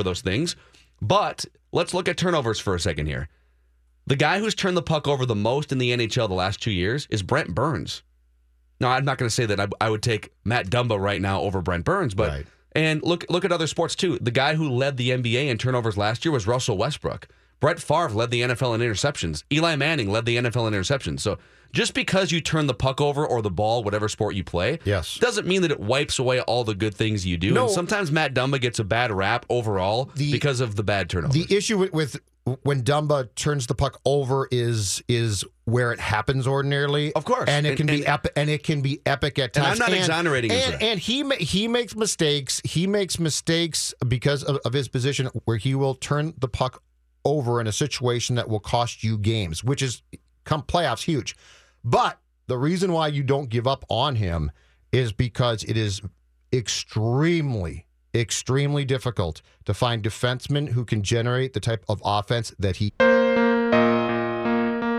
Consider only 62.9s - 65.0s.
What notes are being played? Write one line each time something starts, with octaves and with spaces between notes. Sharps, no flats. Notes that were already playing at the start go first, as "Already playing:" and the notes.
A#3 C5
A#3
A#2 D#5
A#2
A#3
A#3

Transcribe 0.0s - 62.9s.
those things. But let's look at turnovers for a second here. The guy who's turned the puck over the most in the NHL the last two years is Brent Burns. Now, I'm not going to say that I, I would take Matt Dumba right now over Brent Burns, but Right. and look look at other sports too. The guy who led the NBA in turnovers last year was Russell Westbrook. Brett Favre led the NFL in interceptions. Eli Manning led the NFL in interceptions. So just because you turn the puck over or the ball, whatever sport you play, Yes. doesn't mean that it wipes away all the good things you do. No. And sometimes Matt Dumba gets a bad rap overall The- because of the bad turnovers. The issue with, with when Dumba turns the puck over is is where it happens ordinarily, Of course. and it And- can be and- epic, and it can be epic at And times. I'm not exonerating him and, and he ma- he makes mistakes. He makes mistakes because of, of his position, where he will turn the puck over in a situation that will cost you games, which is come playoffs huge. But the reason why you don't give up on him is because it is extremely, extremely difficult to find defensemen who can generate the type of offense that he